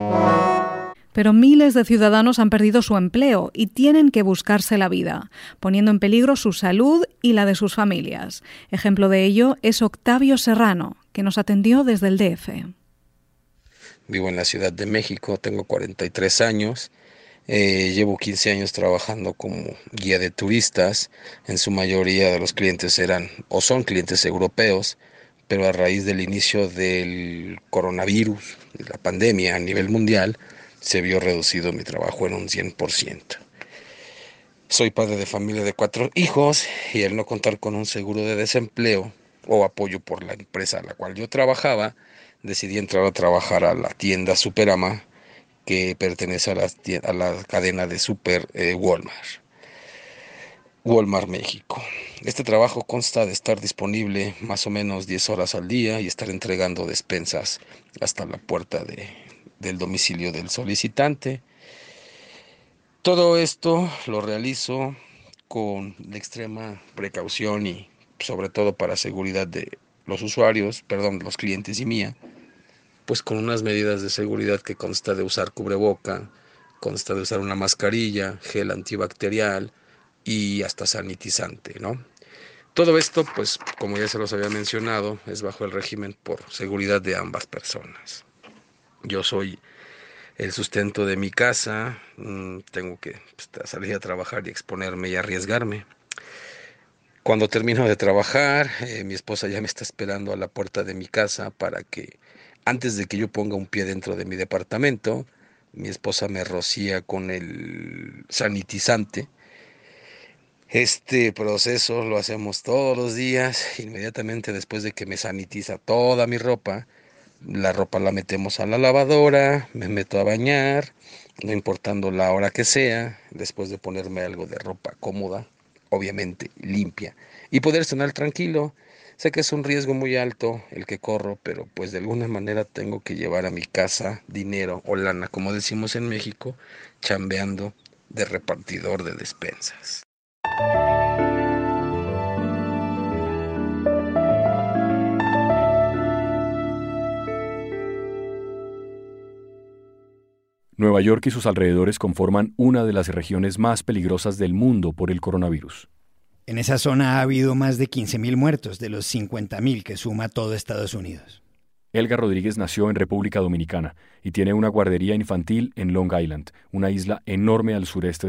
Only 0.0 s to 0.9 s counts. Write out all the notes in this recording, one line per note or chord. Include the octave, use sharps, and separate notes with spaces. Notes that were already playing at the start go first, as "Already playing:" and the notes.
Already playing: G#2
F#3 E4
E3 F#4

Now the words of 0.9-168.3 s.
Pero miles de ciudadanos han perdido su empleo y tienen que buscarse la vida, poniendo en peligro su salud y la de sus familias. Ejemplo de ello es Octavio Serrano, que nos atendió desde el DF. Vivo en la Ciudad de México, tengo 43 años eh, llevo 15 años trabajando como guía de turistas. En su mayoría de los clientes eran o son clientes europeos, pero a raíz del inicio del coronavirus, la pandemia a nivel mundial, se vio reducido mi trabajo en un 100%. Soy padre de familia de cuatro hijos y el no contar con un seguro de desempleo o apoyo por la empresa a la cual yo trabajaba, decidí entrar a trabajar a la tienda Superama que pertenece a la, la cadena de Super eh, Walmart. Walmart México. Este trabajo consta de estar disponible más o menos 10 horas al día y estar entregando despensas hasta la puerta de, del domicilio del solicitante. Todo esto lo realizo con extrema precaución y sobre todo para seguridad de los usuarios, perdón, los clientes y mía pues con unas medidas de seguridad que consta de usar cubreboca, consta de usar una mascarilla, gel antibacterial y hasta sanitizante, ¿no? Todo esto, pues como ya se los había mencionado, es bajo el régimen por seguridad de ambas personas. Yo soy el sustento de mi casa, mm, tengo que pues, salir a trabajar y exponerme y arriesgarme. Cuando termino de trabajar, eh, mi esposa ya me está esperando a la puerta de mi casa para que antes de que yo ponga un pie dentro de mi departamento, mi esposa me rocía con el sanitizante. Este proceso lo hacemos todos los días, inmediatamente después de que me sanitiza toda mi ropa. La ropa la metemos a la lavadora, me meto a bañar, no importando la hora que sea, después de ponerme algo de ropa cómoda, obviamente limpia, y poder cenar tranquilo Sé que es un riesgo muy alto el que corro, pero pues de alguna manera tengo que llevar a mi casa dinero o lana, como decimos en México, chambeando de repartidor de despensas. Nueva York y sus alrededores conforman una de las regiones más peligrosas del mundo por el coronavirus. En esa zona ha habido más de 15.000 muertos de los 50.000 que suma todo Estados Unidos. Elga Rodríguez nació en República Dominicana y tiene una guardería infantil en Long Island, una isla enorme al sureste